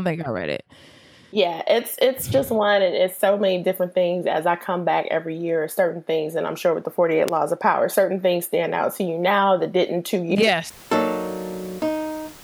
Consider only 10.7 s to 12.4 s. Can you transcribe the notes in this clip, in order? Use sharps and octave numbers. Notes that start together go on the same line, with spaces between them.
F#3 A#3 D4 D#4 A4
D#4